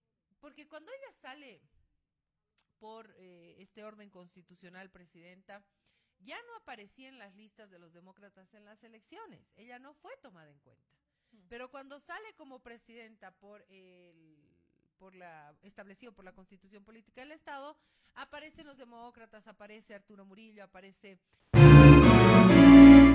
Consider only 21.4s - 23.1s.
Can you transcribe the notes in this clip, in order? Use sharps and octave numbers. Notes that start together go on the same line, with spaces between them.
C#2 A#2 D3 F4 C5 D#7
C2 A#2 F#3 A3 C#6 D#6
A#1 C#4 E4 D5 C7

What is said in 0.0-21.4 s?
porque cuando ella sale por eh, este orden constitucional, presidenta, ya no aparecía en las listas de los demócratas en las elecciones. Ella no fue tomada en cuenta. Hmm. Pero cuando sale como presidenta por el por la establecido por la Constitución Política del Estado, aparecen los demócratas, aparece Arturo Murillo, aparece